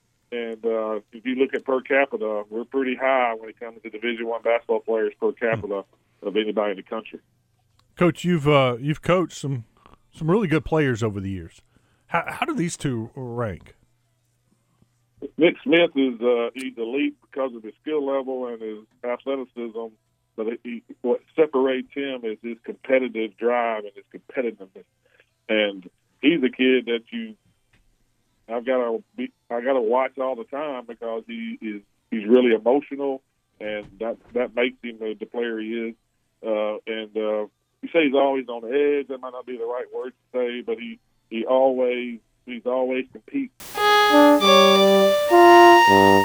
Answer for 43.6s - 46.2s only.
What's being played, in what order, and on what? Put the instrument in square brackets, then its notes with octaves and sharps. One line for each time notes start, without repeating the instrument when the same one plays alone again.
[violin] G#4
[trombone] D4
[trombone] G3 [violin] C#5 D6
[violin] D5
[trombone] F4 [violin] A#5
[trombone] G2